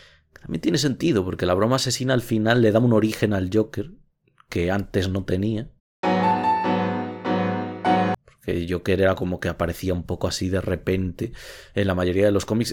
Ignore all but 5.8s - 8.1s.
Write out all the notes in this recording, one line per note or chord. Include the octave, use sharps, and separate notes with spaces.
G#2 F#3 B3 G#5
A5
A5
G#2 F#3 B3
G#2 F#3 B3
G#2 F#3 B3 F#5